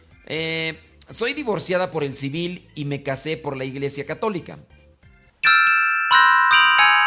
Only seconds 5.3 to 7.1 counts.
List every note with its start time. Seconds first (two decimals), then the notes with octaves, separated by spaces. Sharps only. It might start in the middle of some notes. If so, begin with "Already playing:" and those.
5.44 E6 F6 G6 A6 D7 E7
5.67 E7
6.11 B5 C6 E6 F#6 G6 A#6
6.51 D#6 G6 D7 F7 F#7
6.78 G#5 E6 G#6 C#7 F7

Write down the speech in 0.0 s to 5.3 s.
Eh, soy divorciada por el civil y me casé por la iglesia católica.